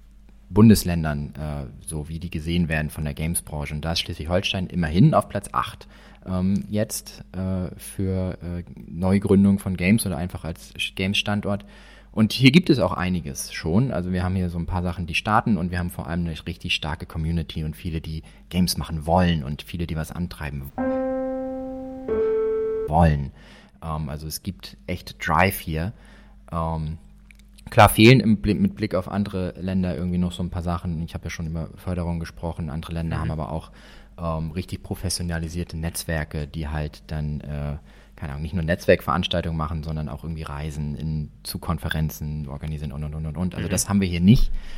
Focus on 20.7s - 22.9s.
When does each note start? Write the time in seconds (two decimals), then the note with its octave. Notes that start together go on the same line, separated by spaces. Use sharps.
20.78 C4
22.08 A3